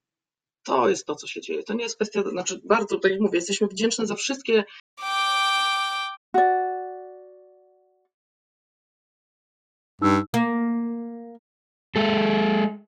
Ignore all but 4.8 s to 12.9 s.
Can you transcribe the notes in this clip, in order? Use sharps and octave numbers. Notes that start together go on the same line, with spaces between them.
G5 D6
F#4 D5
G2 D#4 E6
A#3
G#3 A4